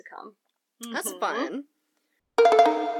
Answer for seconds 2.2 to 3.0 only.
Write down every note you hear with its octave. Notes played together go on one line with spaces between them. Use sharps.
A#4
F5
A4
F5
D#4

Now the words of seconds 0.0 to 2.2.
come. That's Mhm. fun.